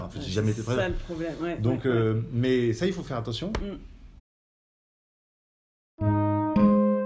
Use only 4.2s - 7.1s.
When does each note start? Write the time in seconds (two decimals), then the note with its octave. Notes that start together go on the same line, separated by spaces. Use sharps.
6.01 G#2 D#4
6.56 G#3 C5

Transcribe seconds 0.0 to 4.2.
En fait, j'ai jamais été C'est ça trader. le problème. Ouais, Donc, ouais, ouais. mais ça, il faut faire attention. Mm.